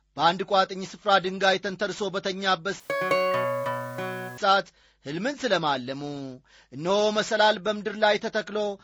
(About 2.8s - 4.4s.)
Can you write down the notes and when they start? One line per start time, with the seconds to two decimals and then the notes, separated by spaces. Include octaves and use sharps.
2.90 C#5
3.01 F#3
3.11 C#5
3.34 B2
3.66 B2
3.98 F#3